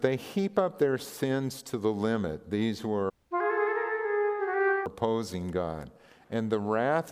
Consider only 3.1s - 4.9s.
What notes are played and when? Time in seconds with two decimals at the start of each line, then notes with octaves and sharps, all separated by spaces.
3.31 F4
3.40 G#4
3.50 A4
3.58 G#4
3.67 A4
3.75 A#4
3.83 A4
4.03 G#4
4.39 G4
4.46 F#4
4.54 G4